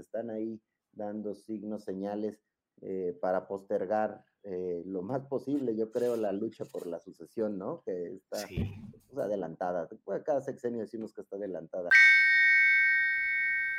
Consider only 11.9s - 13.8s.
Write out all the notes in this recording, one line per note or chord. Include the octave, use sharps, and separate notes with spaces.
G6 A#6 B6 C#7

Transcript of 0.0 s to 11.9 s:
están ahí dando signos, señales eh, para postergar eh, lo más posible, yo creo, la lucha por la sucesión, ¿no? Que está pues, adelantada. Cada sexenio decimos que está adelantada